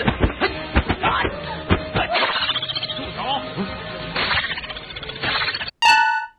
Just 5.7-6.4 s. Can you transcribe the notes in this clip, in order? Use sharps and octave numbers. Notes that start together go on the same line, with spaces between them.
A5 A#5 F#6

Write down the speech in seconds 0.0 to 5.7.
住手！